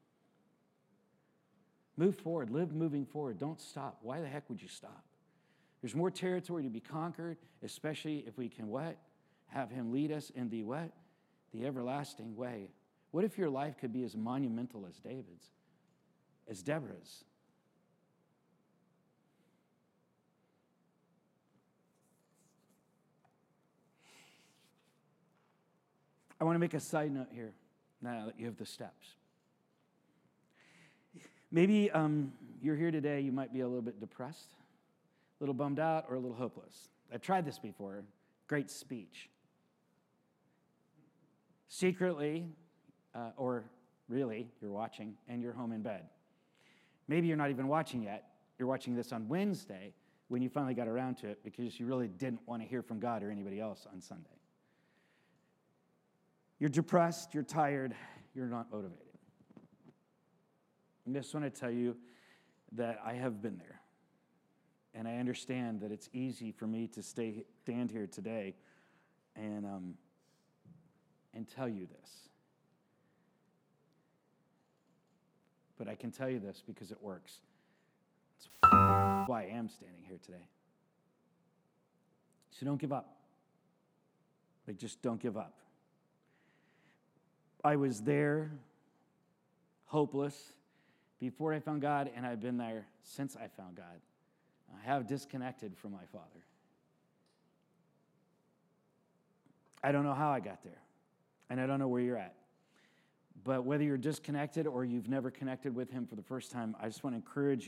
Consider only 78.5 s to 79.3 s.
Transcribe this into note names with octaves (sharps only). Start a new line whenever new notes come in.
E6
G2 D#6
G3